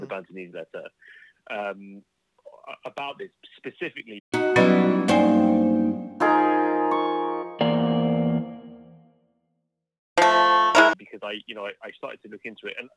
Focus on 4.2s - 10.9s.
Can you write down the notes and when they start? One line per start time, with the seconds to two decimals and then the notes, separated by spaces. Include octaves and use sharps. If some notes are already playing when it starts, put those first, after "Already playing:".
4.34 D#4 F#4
4.56 E3 F#3 G3 B3 C#4 D#4
5.08 G2 A#3 D#4 F#4 C5 D5 G5 G#5
6.20 F3 D#4 G#4 A#4
6.91 C#6
7.61 E2 A#3 C5 D5 A#5
10.18 F3 A3
10.75 G#3 E4 A#4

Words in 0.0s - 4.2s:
the Banter newsletter. Um, about this specifically